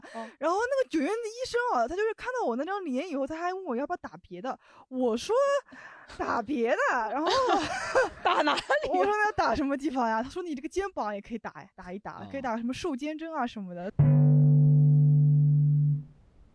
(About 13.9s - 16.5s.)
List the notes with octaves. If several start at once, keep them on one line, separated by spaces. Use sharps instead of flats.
D3 B3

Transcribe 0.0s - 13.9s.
哦然后那个九院的医生啊，他就是看到我那张脸以后，他还问我要不要打别的。我说打别的，然后打哪里？我说那打什么地方呀？他说你这个肩膀也可以打打一打，可哦以打什么瘦肩针啊什么的。